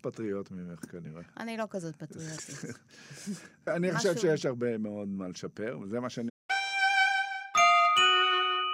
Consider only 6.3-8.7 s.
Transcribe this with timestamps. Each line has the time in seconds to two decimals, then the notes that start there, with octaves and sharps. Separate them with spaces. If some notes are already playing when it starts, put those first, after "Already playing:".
6.50 G5
7.55 F5 D#6 D7
7.97 F#4 D#7 F#7